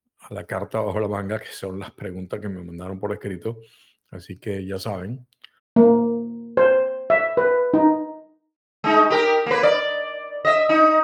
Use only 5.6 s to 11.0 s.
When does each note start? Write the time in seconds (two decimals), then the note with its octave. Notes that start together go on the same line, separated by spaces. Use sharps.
5.76 A#3
6.57 C5
7.10 E5
7.37 B4
7.74 D#4
8.84 G#3 D#4
9.10 G4 A#4
9.46 A#3 B4
9.63 D5
10.45 D#5 E5
10.69 D#4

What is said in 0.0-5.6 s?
a la carta bajo la manga, que son las preguntas que me mandaron por escrito. Así que ya saben,